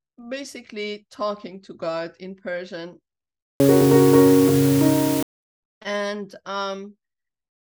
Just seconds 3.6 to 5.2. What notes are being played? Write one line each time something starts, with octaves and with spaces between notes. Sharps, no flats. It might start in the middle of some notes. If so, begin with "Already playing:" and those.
Already playing: C#3 G#4 C#5
F#4 A#4
C#3
F#4 A#4
C#4 F#4 A#4
C#3
D#4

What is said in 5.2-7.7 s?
and um,